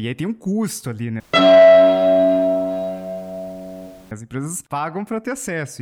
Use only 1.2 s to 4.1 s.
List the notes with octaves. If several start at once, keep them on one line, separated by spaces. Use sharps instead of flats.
F#2 E5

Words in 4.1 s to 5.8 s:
As empresas pagam para ter acesso.